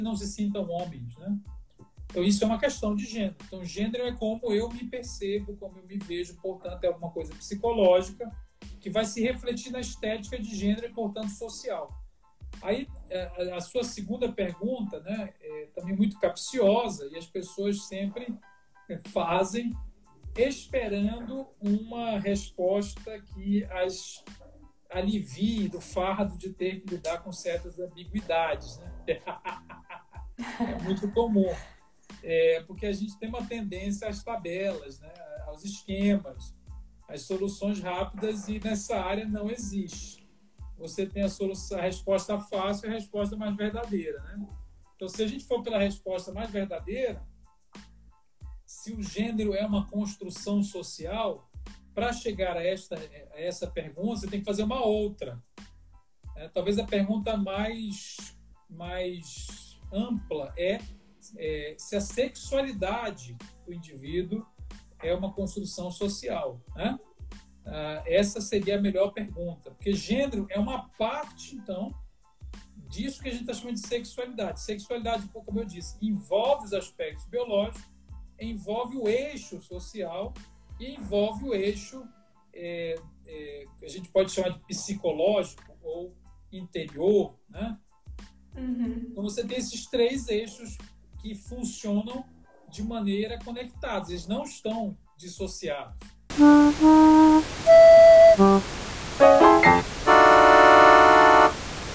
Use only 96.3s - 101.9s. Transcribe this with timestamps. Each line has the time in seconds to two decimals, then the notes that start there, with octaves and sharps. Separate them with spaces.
96.38 D4
96.80 D#4
97.67 E5
98.38 G3
99.20 C#4 C#5 D#5 F#5
99.40 E4 G#4 G5 A5 C6
99.63 F2 A5 A#6 C7
100.07 D4 D#4 F4 F#4 A4 D5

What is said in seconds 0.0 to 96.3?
não se sintam homens, né? Então, isso é uma questão de gênero. Então, gênero é como eu me percebo, como eu me vejo, portanto, é alguma coisa psicológica que vai se refletir na estética de gênero e, portanto, social. Aí, é, a sua segunda pergunta, né, é também muito capciosa e as pessoas sempre fazem esperando uma resposta que as alivie do fardo de ter que lidar com certas ambiguidades. Né? é muito comum é, porque a gente tem uma tendência às tabelas, né, aos esquemas, às soluções rápidas e nessa área não existe. Você tem a, solução, a resposta fácil e a resposta mais verdadeira. Né? Então, se a gente for pela resposta mais verdadeira, se o gênero é uma construção social, para chegar a, esta, a essa pergunta, você tem que fazer uma outra. É, talvez a pergunta mais, mais ampla é é, se a sexualidade do indivíduo é uma construção social. Né? Ah, essa seria a melhor pergunta, porque gênero é uma parte, então, disso que a gente está chamando de sexualidade. Sexualidade, como eu disse, envolve os aspectos biológicos, envolve o eixo social e envolve o eixo é, é, que a gente pode chamar de psicológico ou interior, né? Uhum. Então você tem esses três eixos que funcionam de maneira conectados, eles não estão dissociados.